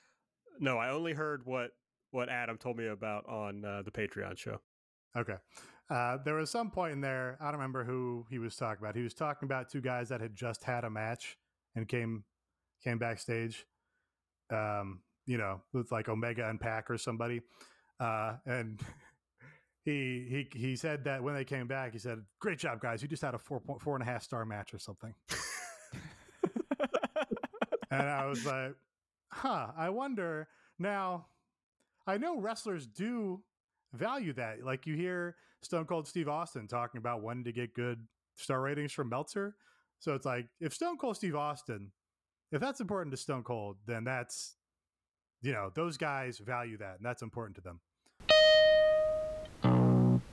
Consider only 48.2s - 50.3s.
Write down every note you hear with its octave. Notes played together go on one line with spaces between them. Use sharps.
D#5
B1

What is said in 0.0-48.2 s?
No, I only heard what what Adam told me about on uh, the Patreon show. Okay. Uh, there was some point in there, I don't remember who he was talking about. He was talking about two guys that had just had a match and came came backstage. Um, you know, with like Omega and Pac or somebody. Uh, and he he he said that when they came back, he said, Great job, guys. You just had a four point four and a half star match or something. and I was like, huh, I wonder now. I know wrestlers do value that. Like you hear Stone Cold Steve Austin talking about wanting to get good star ratings from Meltzer. So it's like if Stone Cold Steve Austin, if that's important to Stone Cold, then that's you know those guys value that, and that's important to them.